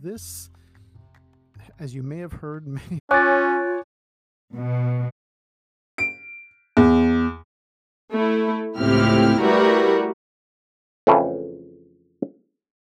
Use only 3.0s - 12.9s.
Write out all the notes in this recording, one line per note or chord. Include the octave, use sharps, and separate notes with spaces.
C#4 F4 C#5 G#5 D6 F#6 A6
B2
D7
E2
A3 E4
C#2 A2 C3 E4 G4 F6
G3 A3 E4 F#4 A#4 B4
F2 C#3 E3 A3 C#4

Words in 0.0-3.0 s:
this as you may have heard many